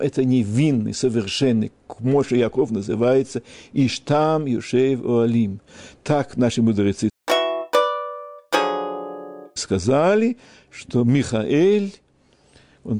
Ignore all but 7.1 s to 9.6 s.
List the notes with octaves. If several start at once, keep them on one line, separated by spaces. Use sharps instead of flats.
E3 F#4 E5
B4 D5
D3 F3 F#3 G#4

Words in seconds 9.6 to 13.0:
сказали, что Михаэль, он